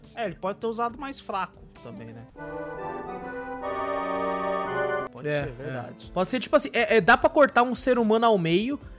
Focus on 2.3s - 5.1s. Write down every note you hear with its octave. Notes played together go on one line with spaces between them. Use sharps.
D#3 E3 D4 B4
E2 D3 F3 G4 A5
F#3 B4 F#5 D#6
C4 B4
F#2 G4 D5 D#5 A#5 C#6
C3 F#3 G#3 D5 C6 F#6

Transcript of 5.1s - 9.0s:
Pode É, ser, é. verdade. Pode ser tipo assim, é, é, dá pra cortar um ser humano ao meio,